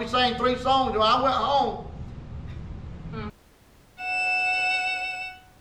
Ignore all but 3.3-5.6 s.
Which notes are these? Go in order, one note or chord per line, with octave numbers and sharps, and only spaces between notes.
F#5 E7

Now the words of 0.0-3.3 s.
We sang three songs and I went home. Hmm.